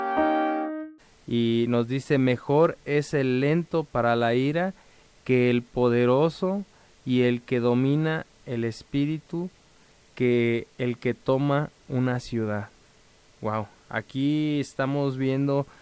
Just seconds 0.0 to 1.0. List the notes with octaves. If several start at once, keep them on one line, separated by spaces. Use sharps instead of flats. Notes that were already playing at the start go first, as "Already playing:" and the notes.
Already playing: A#3 C#4 G4
D#4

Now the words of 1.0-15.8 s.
y nos dice, mejor es el lento para la ira que el poderoso y el que domina el espíritu que el que toma una ciudad. Wow, aquí estamos viendo